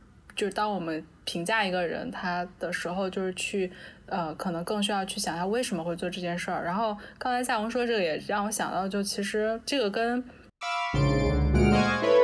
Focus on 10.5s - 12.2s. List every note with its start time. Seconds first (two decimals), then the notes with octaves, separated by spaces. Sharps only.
10.61 F5 B5 C#6 D6 E6
10.93 A#1 G#2 C#3 C6 A6 D7
11.25 C#2 D3
11.53 D2 A#2 G#3 F#5 F6 D7
11.72 C5 D#5 F5 F#5 G#5 C#6
12.02 E4 A4 B4 C#5 B5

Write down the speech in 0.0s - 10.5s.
就是当我们评价一个人他的时候，就是去，呃，可能更需要去想他为什么会做这件事儿。然后刚才夏红说这个也让我想到，就其实这个跟，